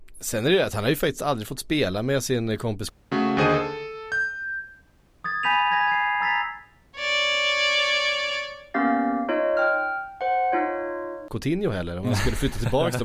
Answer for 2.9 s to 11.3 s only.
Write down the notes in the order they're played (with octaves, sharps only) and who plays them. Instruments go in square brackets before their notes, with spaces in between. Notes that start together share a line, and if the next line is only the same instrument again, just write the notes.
[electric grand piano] C#3 A3 F#4
D#2 D3 G#4 C5 D#5 D#7
A4
G6
[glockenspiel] D#6 G#6 A6
G#5 B5 G6 B6 D#7 F7
G#5 G#6 A#6
G#6 C7
A#5 E6 A6 B6 F7
[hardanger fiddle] C#5 D5
[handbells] A#3 B3 C#4 G4 F5 A6
D#4 F4 C#5 D#5
G5 F6
C5 F#5
D#4 F4 C#5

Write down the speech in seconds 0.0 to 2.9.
sen är det ju att han har ju faktiskt aldrig fått spela med sin kompis